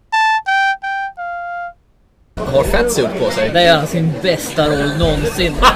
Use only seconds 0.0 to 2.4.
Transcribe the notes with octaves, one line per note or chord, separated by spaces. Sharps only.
A5
G5
G5
F5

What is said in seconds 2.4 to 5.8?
har fatsuit på sig. Där gör han sin bästa roll någonsin.